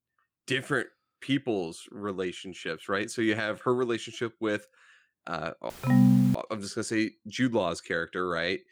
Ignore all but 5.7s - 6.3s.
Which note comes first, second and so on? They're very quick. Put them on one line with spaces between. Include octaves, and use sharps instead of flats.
C3 B3 G3